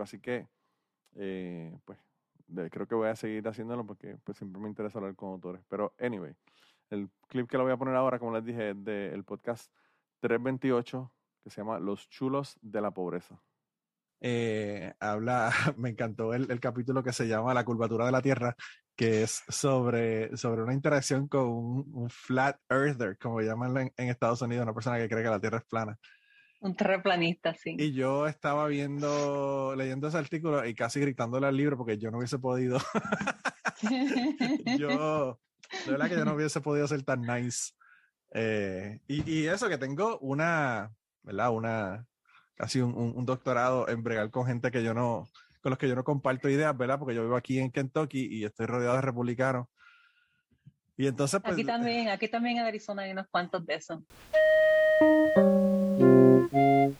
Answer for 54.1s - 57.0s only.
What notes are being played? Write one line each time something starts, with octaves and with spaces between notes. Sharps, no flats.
D#5
D#4
G3 C#5
C3 F4
C#3 F5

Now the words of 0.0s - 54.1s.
Así que, eh, pues, creo que voy a seguir haciéndolo porque pues, siempre me interesa hablar con autores. Pero, anyway, el clip que lo voy a poner ahora, como les dije, es del podcast 328, que se llama Los chulos de la pobreza. Eh, habla, me encantó el, el, capítulo que se llama La curvatura de la Tierra, que es sobre, sobre una interacción con un, flat earther, como llaman en, en, Estados Unidos, una persona que cree que la Tierra es plana. Un terraplanista, sí. Y yo estaba viendo, leyendo ese artículo y casi gritándole al libro porque yo no hubiese podido. yo, de verdad que yo no hubiese podido ser tan nice. Eh, y, y, eso que tengo una, ¿verdad? Una, casi un, un, doctorado en bregar con gente que yo no, con los que yo no comparto ideas, ¿verdad? Porque yo vivo aquí en Kentucky y estoy rodeado de republicanos. Y entonces, pues, Aquí también, aquí también en Arizona hay unos cuantos de esos.